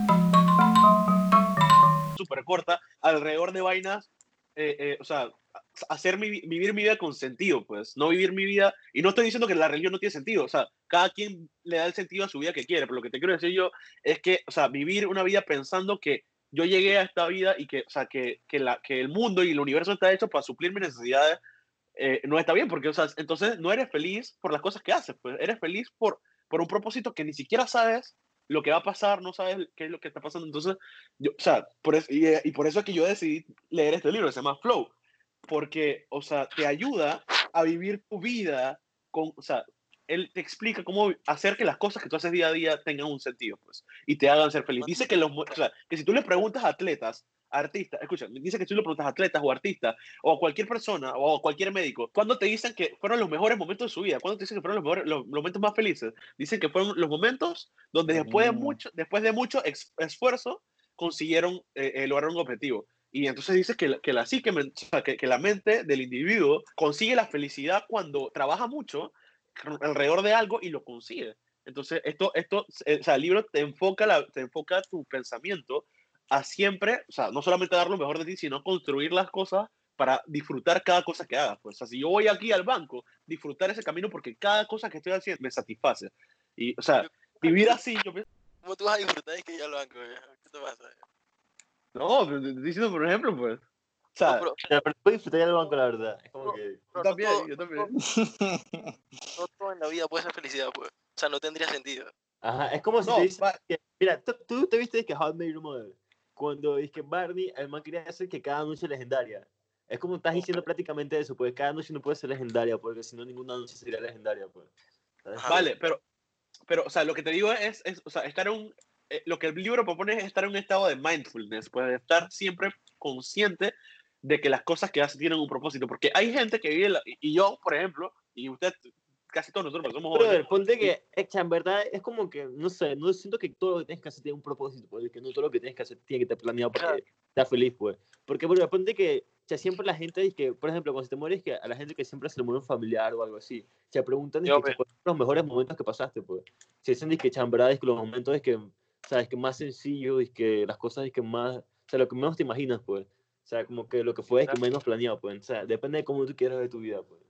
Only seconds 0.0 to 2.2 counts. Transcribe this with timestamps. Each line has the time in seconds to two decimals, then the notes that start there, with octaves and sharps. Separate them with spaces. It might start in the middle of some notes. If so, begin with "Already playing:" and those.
Already playing: G#3
0.09 F3 B5
0.33 F3 C#6
0.48 C6
0.59 A3 B5
0.75 C6
0.84 F#3
1.08 F#3
1.32 G3 C#6
1.57 D#3 B5
1.70 C6
1.83 D#3